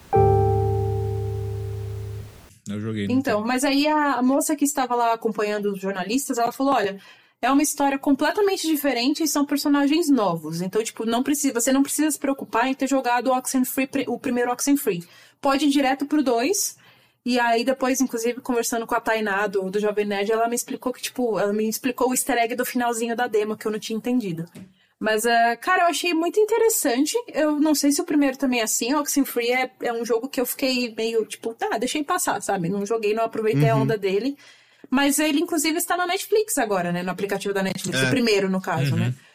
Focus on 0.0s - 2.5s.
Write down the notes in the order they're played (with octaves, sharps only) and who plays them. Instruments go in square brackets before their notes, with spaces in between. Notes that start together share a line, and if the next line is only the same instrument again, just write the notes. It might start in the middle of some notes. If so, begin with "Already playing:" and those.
[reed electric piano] D2 G#2 G4 A4 G5